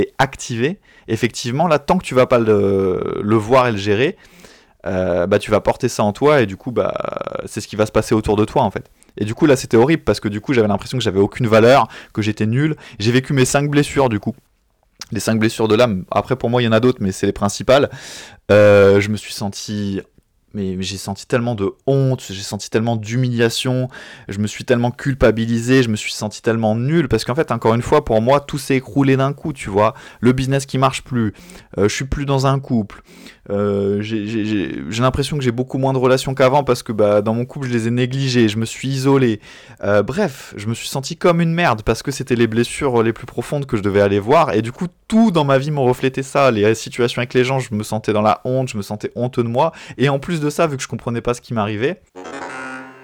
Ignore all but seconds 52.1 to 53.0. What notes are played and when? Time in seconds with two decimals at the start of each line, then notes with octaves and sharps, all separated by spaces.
52.16 F#2
52.24 E2
52.32 C#3
52.40 F2
52.49 C3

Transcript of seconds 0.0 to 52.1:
est activée, effectivement là tant que tu vas pas le, voir et le gérer, bah tu vas porter ça en toi et du coup bah c'est ce qui va se passer autour de toi en fait. Et du coup là c'était horrible parce que du coup j'avais l'impression que j'avais aucune valeur, que j'étais nul. J'ai vécu mes cinq blessures du coup les cinq blessures de l'âme. Après, pour moi, il y en a d'autres, mais c'est les principales. je me suis senti mais, j'ai senti tellement de honte, j'ai senti tellement d'humiliation, je me suis tellement culpabilisé, je me suis senti tellement nul parce qu'en fait, encore une fois, pour moi, tout s'est écroulé d'un coup, tu vois. Le business qui marche plus, euh, je suis plus dans un couple, euh, j'ai l'impression que j'ai beaucoup moins de relations qu'avant parce que bah, dans mon couple, je les ai négligées, je me suis isolé. Euh, bref, je me suis senti comme une merde parce que c'était les blessures les plus profondes que je devais aller voir et du coup, tout dans ma vie me reflétait ça. Les situations avec les gens, je me sentais dans la honte, je me sentais honteux de moi et en plus de ça, vu que je comprenais pas ce qui m'arrivait,